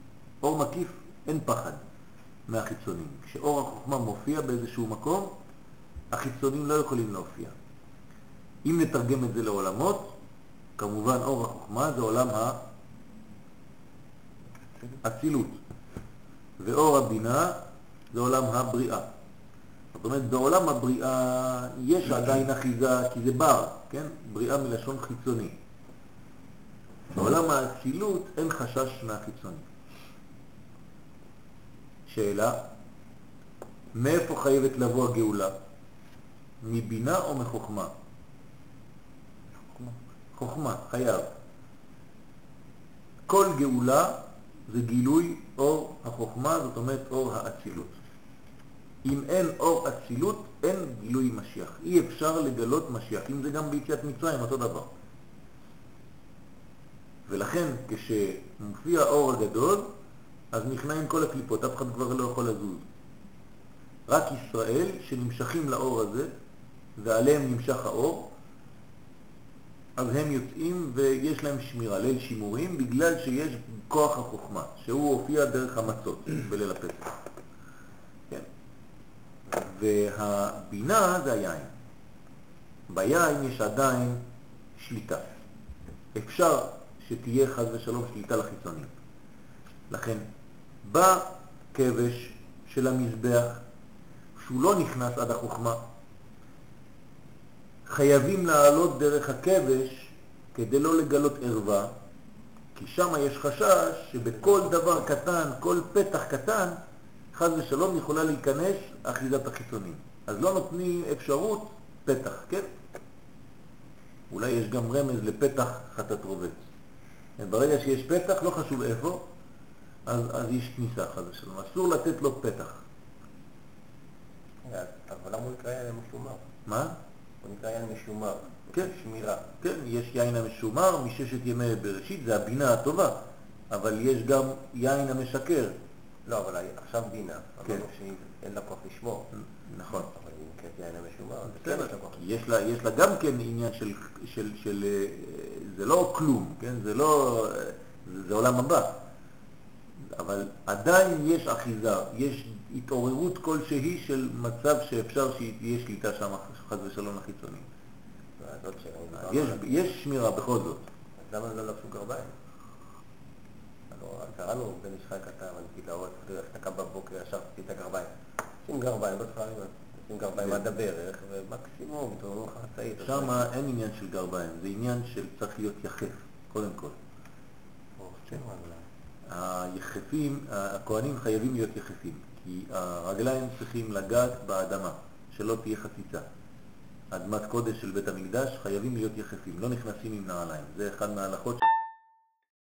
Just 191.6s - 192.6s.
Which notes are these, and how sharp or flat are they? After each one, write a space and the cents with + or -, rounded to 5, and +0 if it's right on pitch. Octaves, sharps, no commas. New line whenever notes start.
A5 +30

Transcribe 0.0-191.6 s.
אור מקיף אין פחד מהחיצונים. כשאור החוכמה מופיע באיזשהו מקום, החיצונים לא יכולים להופיע. אם נתרגם את זה לעולמות, כמובן אור החוכמה זה עולם האצילות, ואור הבינה זה עולם הבריאה. זאת אומרת, בעולם הבריאה יש עדיין אחיזה, כי זה בר, כן? בריאה מלשון חיצוני. בעולם האצילות אין חשש מהחיצוני. שאלה, מאיפה חייבת לבוא הגאולה? מבינה או מחוכמה? חוכמה, חייב. כל גאולה זה גילוי אור החוכמה, זאת אומרת אור האצילות. אם אין אור אצילות, אין גילוי משיח. אי אפשר לגלות משיח, אם זה גם ביציאת מצרים, אותו דבר. ולכן כשמופיע האור הגדול, אז נכנעים כל הקליפות, אף אחד כבר לא יכול לזוז. רק ישראל שנמשכים לאור הזה, ועליהם נמשך האור, אז הם יוצאים ויש להם שמירה, ליל שימורים, בגלל שיש כוח החוכמה, שהוא הופיע דרך המצות בליל הפסח. והבינה זה היין. ביין יש עדיין שליטה. אפשר שתהיה חז ושלום שליטה לחיצונים. לכן, בא כבש של המזבח, שהוא לא נכנס עד החוכמה, חייבים לעלות דרך הכבש כדי לא לגלות ערווה, כי שם יש חשש שבכל דבר קטן, כל פתח קטן, חז ושלום יכולה להיכנס אחיזת החיצונים. אז לא נותנים אפשרות פתח, כן? אולי יש גם רמז לפתח חטאת רובץ. ברגע שיש פתח, לא חשוב איפה, אז, אז יש כניסה חז ושלום. אסור לתת לו פתח. אבל למה הוא נקרא יין משומר? מה? הוא נקרא יין משומר. כן. שמירה. כן, יש יין המשומר מששת ימי בראשית, זה הבינה הטובה, אבל יש גם יין המשקר. לא, אבל עכשיו בינה. כן. אמרנו שאין לה כוח לשמור. נכון. אבל אם כן יין המשומר, אז כן בסדר, יש לה גם כן עניין של, של, של, אה, זה לא כלום, כן? זה לא, אה, זה, זה עולם הבא. אבל עדיין יש אחיזה, יש התעוררות כלשהי של מצב שאפשר שתהיה שליטה שם חס ושלום לחיצונים. שאלה. יש, יש שמירה בכל זאת. אז למה לא לבשו גרביים? הלוא קראנו בן איש חי כתב על פתרון, אתה קם בבוקר, ישר תוציא את הגרביים. שים גרביים, לא צריכה למה. שים גרביים עד הברך, ומקסימום, תאמרו לך צעיר. שם אין עניין של גרביים, זה עניין של צריך להיות יחף, קודם כל. או. היחפים, הכהנים חייבים להיות יחפים, כי הרגליים צריכים לגעת באדמה, שלא תהיה חציצה. אדמת קודש של בית המקדש חייבים להיות יחפים, לא נכנסים עם נעליים, זה אחד מההלכות